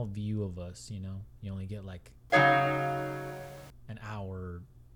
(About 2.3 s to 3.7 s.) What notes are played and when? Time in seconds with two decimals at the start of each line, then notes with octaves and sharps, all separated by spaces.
2.32 C#3 F#3 D#4 C#5 F5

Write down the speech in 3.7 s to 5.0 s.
an hour,